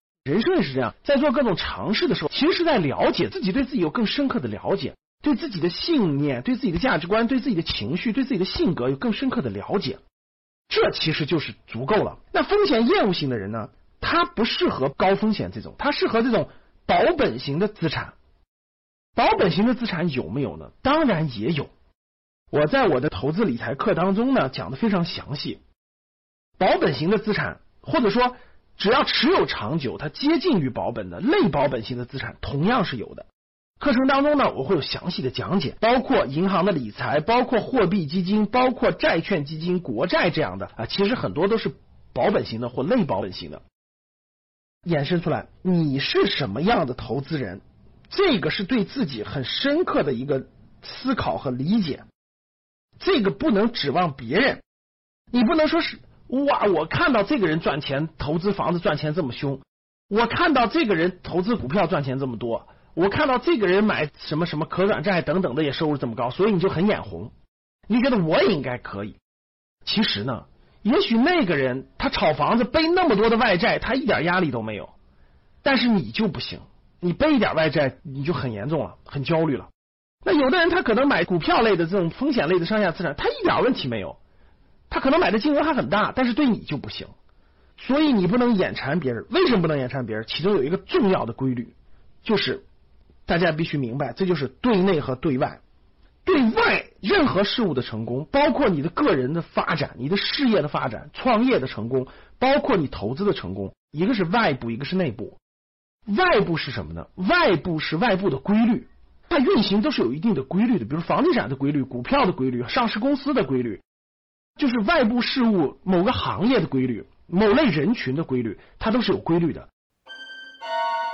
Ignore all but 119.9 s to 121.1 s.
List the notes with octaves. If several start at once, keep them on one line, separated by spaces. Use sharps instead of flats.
G6
E5 F5 A#5 C#6 F#6